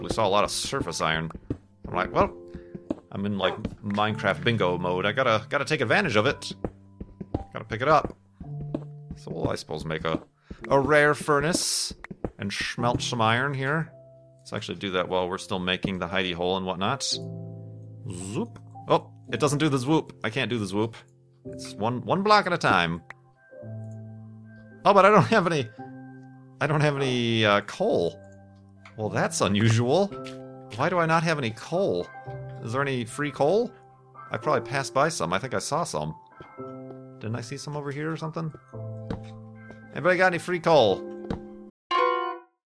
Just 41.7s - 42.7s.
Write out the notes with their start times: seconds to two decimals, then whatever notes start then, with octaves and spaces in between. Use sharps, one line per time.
41.91 F4
41.94 F#4
41.98 B4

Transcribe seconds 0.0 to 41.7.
we saw a lot of surface iron. I'm like, well, I'm in like Minecraft bingo mode. I gotta gotta take advantage of it. Gotta pick it up. So we'll, I suppose, make a a rare furnace and smelt some iron here. Let's actually do that while we're still making the hidey hole and whatnot. Zoop. Oh, it doesn't do the swoop. I can't do the swoop. It's one one block at a time. Oh, but I don't have any. I don't have any uh, coal. Well, that's unusual. Why do I not have any coal? Is there any free coal? I probably passed by some. I think I saw some. Didn't I see some over here or something? Anybody got any free coal?